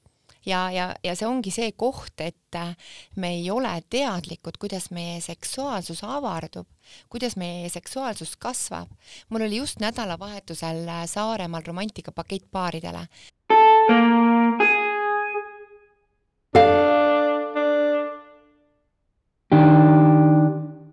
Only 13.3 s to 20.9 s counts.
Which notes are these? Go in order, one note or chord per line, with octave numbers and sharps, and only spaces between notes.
A4
A#3
G#4
D4 A4 F5
D4
D#3 D4 G4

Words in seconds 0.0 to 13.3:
ja, ja, ja see ongi see koht, et äh, me ei ole teadlikud, kuidas meie seksuaalsus avardub, kuidas meie seksuaalsus kasvab. mul oli just nädalavahetusel äh, Saaremaal romantikapakett paaridele.